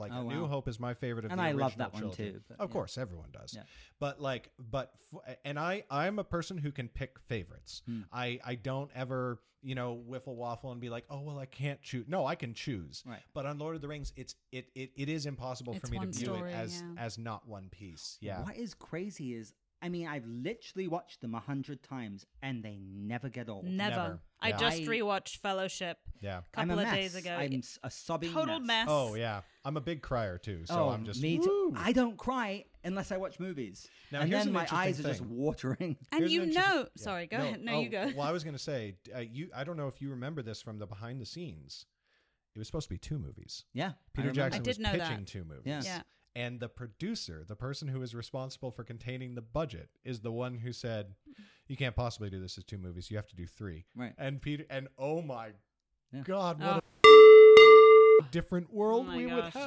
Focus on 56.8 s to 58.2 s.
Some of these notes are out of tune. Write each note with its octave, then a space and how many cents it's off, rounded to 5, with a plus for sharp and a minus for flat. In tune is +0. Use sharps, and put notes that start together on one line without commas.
A4 -20
A4 +0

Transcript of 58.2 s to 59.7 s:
a different world my we would have.